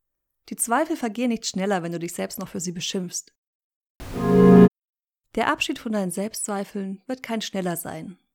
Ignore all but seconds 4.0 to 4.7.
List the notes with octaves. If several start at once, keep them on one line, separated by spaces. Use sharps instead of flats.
C3 F#3 A#3 F4 G#4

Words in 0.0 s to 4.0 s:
Die Zweifel vergehen nicht schneller, wenn du dich selbst noch für sie beschimpfst.